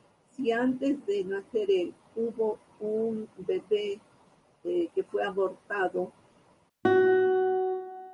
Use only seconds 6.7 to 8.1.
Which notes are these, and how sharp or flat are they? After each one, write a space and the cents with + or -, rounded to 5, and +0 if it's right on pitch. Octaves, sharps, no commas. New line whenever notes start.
F#4 +15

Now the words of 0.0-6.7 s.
si antes de nacer él hubo un bebé eh, que fue abortado